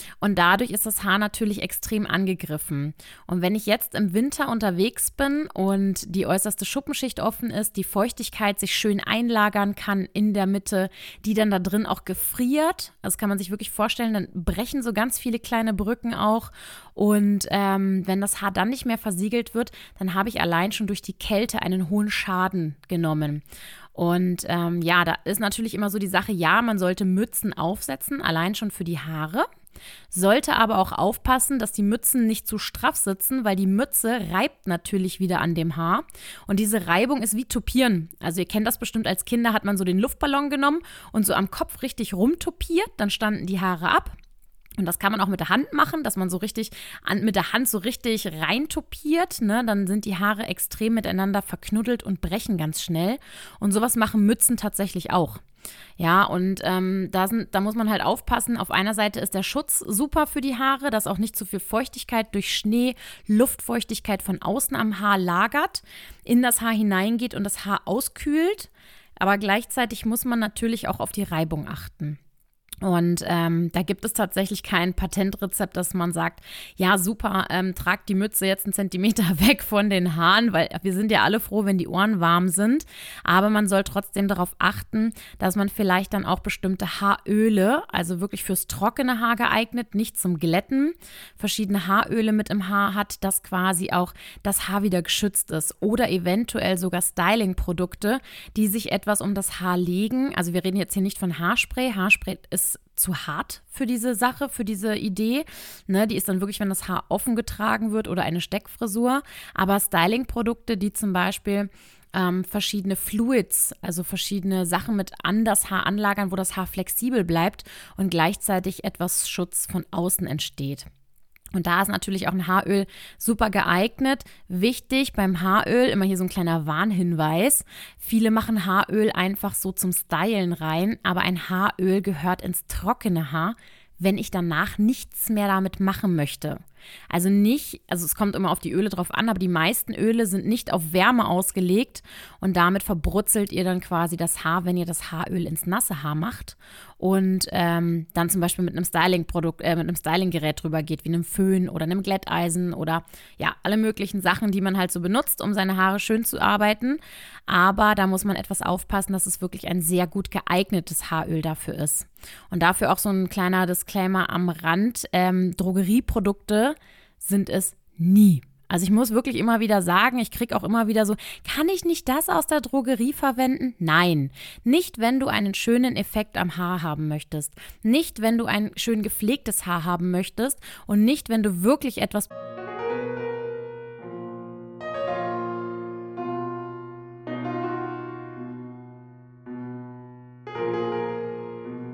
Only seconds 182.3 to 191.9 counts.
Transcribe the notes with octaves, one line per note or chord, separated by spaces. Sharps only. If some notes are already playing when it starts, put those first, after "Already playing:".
Already playing: A#2 F3 C#5 D#5
F#4
G#4
A#4
B2 B4
A#4
A#2 F3
D#5
C#5
A#2 F3 F4
B2 F4
B2 D#4
F4
F#4
B2
B2
G#4
A#2 F3 A#4
G#4
A#4
B2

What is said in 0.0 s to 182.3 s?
Und dadurch ist das Haar natürlich extrem angegriffen. Und wenn ich jetzt im Winter unterwegs bin und die äußerste Schuppenschicht offen ist, die Feuchtigkeit sich schön einlagern kann in der Mitte, die dann da drin auch gefriert, also das kann man sich wirklich vorstellen, dann brechen so ganz viele kleine kleine Brücken auch. Und ähm, wenn das Haar dann nicht mehr versiegelt wird, dann habe ich allein schon durch die Kälte einen hohen Schaden genommen. Und ähm, ja, da ist natürlich immer so die Sache, ja, man sollte Mützen aufsetzen, allein schon für die Haare. Sollte aber auch aufpassen, dass die Mützen nicht zu straff sitzen, weil die Mütze reibt natürlich wieder an dem Haar. Und diese Reibung ist wie Tupieren. Also ihr kennt das bestimmt als Kinder, hat man so den Luftballon genommen und so am Kopf richtig rumtupiert, dann standen die Haare ab. Und das kann man auch mit der Hand machen, dass man so richtig an, mit der Hand so richtig reintopiert. Ne? Dann sind die Haare extrem miteinander verknuddelt und brechen ganz schnell. Und sowas machen Mützen tatsächlich auch. Ja, und ähm, da, sind, da muss man halt aufpassen. Auf einer Seite ist der Schutz super für die Haare, dass auch nicht zu viel Feuchtigkeit durch Schnee, Luftfeuchtigkeit von außen am Haar lagert, in das Haar hineingeht und das Haar auskühlt. Aber gleichzeitig muss man natürlich auch auf die Reibung achten. Und ähm, da gibt es tatsächlich kein Patentrezept, dass man sagt, ja super, ähm, tragt die Mütze jetzt einen Zentimeter weg von den Haaren, weil wir sind ja alle froh, wenn die Ohren warm sind. Aber man soll trotzdem darauf achten, dass man vielleicht dann auch bestimmte Haaröle, also wirklich fürs trockene Haar geeignet, nicht zum Glätten, verschiedene Haaröle mit im Haar hat, dass quasi auch das Haar wieder geschützt ist. Oder eventuell sogar Styling-Produkte, die sich etwas um das Haar legen. Also wir reden jetzt hier nicht von Haarspray. Haarspray ist zu hart für diese Sache, für diese Idee. Ne, die ist dann wirklich, wenn das Haar offen getragen wird oder eine Steckfrisur. Aber Styling-Produkte, die zum Beispiel ähm, verschiedene Fluids, also verschiedene Sachen mit an das Haar anlagern, wo das Haar flexibel bleibt und gleichzeitig etwas Schutz von außen entsteht. Und da ist natürlich auch ein Haaröl super geeignet. Wichtig beim Haaröl, immer hier so ein kleiner Warnhinweis. Viele machen Haaröl einfach so zum Stylen rein, aber ein Haaröl gehört ins trockene Haar, wenn ich danach nichts mehr damit machen möchte. Also nicht, also es kommt immer auf die Öle drauf an, aber die meisten Öle sind nicht auf Wärme ausgelegt und damit verbrutzelt ihr dann quasi das Haar, wenn ihr das Haaröl ins nasse Haar macht und ähm, dann zum Beispiel mit einem Styling-Produkt, äh, mit einem Styling-Gerät drüber geht, wie einem Föhn oder einem Glätteisen oder ja, alle möglichen Sachen, die man halt so benutzt, um seine Haare schön zu arbeiten. Aber da muss man etwas aufpassen, dass es wirklich ein sehr gut geeignetes Haaröl dafür ist. Und dafür auch so ein kleiner Disclaimer am Rand. Ähm, Drogerieprodukte sind es nie. Also ich muss wirklich immer wieder sagen, ich kriege auch immer wieder so, kann ich nicht das aus der Drogerie verwenden? Nein, nicht wenn du einen schönen Effekt am Haar haben möchtest, nicht wenn du ein schön gepflegtes Haar haben möchtest und nicht wenn du wirklich etwas